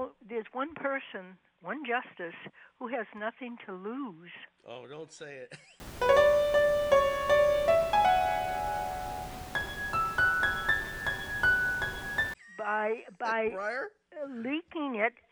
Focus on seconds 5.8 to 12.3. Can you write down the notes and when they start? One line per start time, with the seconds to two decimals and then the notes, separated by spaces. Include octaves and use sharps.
6.01 B4
6.09 C#5
6.17 D5
6.54 D5
6.92 C#5
7.29 D5
7.68 E5
7.93 G#5
8.05 F#5
9.55 G#6
9.93 E6
10.18 F#6
10.43 G#6
10.69 A6
11.07 G#6
11.43 F#6
11.82 G#6
12.18 A6